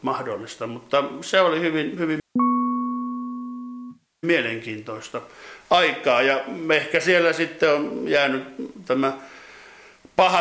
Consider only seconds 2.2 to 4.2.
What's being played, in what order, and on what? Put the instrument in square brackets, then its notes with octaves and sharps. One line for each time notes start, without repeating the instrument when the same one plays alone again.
[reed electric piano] B3 C#6